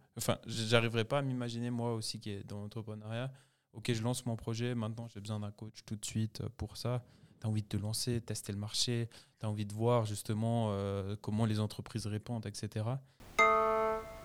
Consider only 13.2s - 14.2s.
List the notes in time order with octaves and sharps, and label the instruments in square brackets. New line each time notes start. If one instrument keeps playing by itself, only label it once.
[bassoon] A3 [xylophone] D#6 C7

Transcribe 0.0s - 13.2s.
Enfin, j'arriverai pas à m'imaginer, moi aussi, qui est dans l'entrepreneuriat. Ok, je lance mon projet, maintenant j'ai besoin d'un coach tout de suite pour ça. Tu as envie de te lancer, tester le marché, tu as envie de voir justement euh, comment les entreprises répondent, etc.